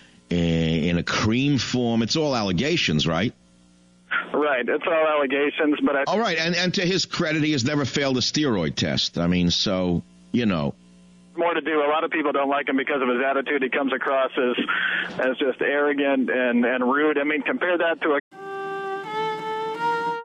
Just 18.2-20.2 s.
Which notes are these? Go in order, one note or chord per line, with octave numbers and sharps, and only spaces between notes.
G4
A4
A4
A#4